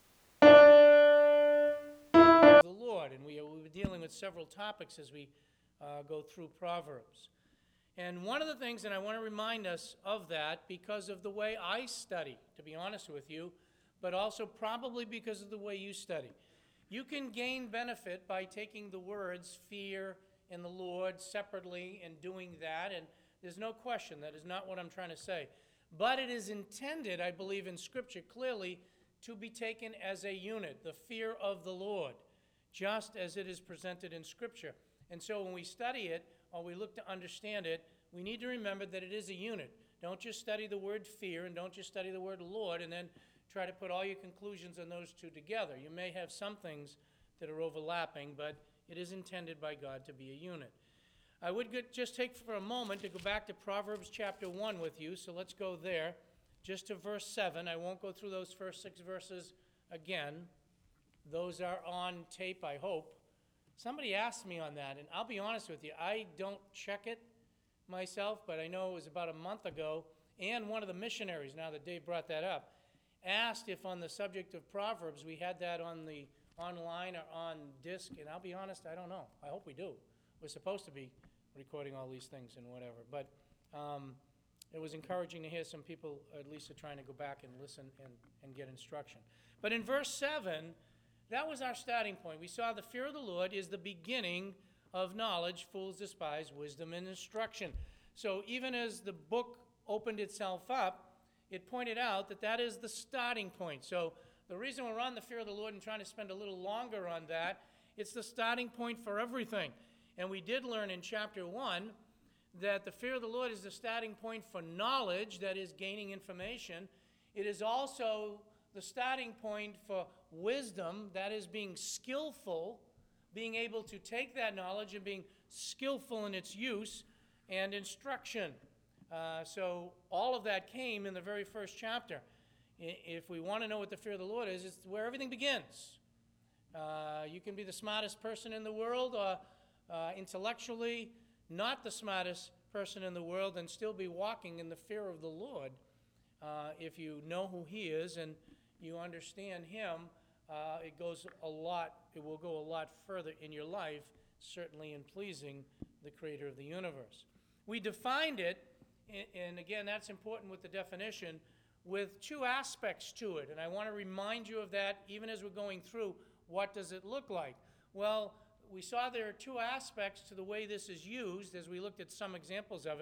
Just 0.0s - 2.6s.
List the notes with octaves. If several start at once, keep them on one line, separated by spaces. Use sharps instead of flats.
D4
E4
D4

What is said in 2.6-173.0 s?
the Lord. And we, we were dealing with several topics as we uh, go through Proverbs. And one of the things, and I want to remind us of that because of the way I study, to be honest with you, but also probably because of the way you study. You can gain benefit by taking the words fear and the Lord separately and doing that. And there's no question that is not what I'm trying to say. But it is intended, I believe, in Scripture clearly to be taken as a unit, the fear of the Lord, just as it is presented in Scripture. And so when we study it or we look to understand it, we need to remember that it is a unit. Don't just study the word fear and don't just study the word Lord and then try to put all your conclusions on those two together. You may have some things that are overlapping, but it is intended by God to be a unit. I would just take for a moment to go back to Proverbs chapter 1 with you, so let's go there just to verse 7. I won't go through those first six verses again. Those are on tape, I hope. Somebody asked me on that, and I'll be honest with you, I don't check it myself, but I know it was about a month ago, and one of the missionaries, now that Dave brought that up, asked if on the subject of Proverbs we had that on the online or on disc, and I'll be honest, I don't know. I hope we do. We're supposed to be recording all these things and whatever, but um, it was encouraging to hear some people at least are trying to go back and listen and, and get instruction. But in verse 7, that was our starting point. We saw the fear of the Lord is the beginning of knowledge. Fools despise wisdom and instruction. So even as the book opened itself up, it pointed out that that is the starting point. So the reason we're on the fear of the Lord and trying to spend a little longer on that, it's the starting point for everything. And we did learn in chapter 1 that the fear of the Lord is the starting point for knowledge, that is, gaining information. It is also the starting point for wisdom, that is, being skillful, being able to take that knowledge and being skillful in its use, and instruction. Uh, so, all of that came in the very first chapter. If we want to know what the fear of the Lord is, it's where everything begins. Uh, you can be the smartest person in the world, or uh, intellectually not the smartest person in the world and still be walking in the fear of the Lord uh, if you know who He is and you understand Him. Uh, it goes a lot, it will go a lot further in your life, certainly in pleasing the Creator of the universe. We defined it, and again, that's important with the definition, with two aspects to it. And I want to remind you of that even as we're going through what does it look like? Well, we saw there are two aspects to the way this is used as we looked at some examples of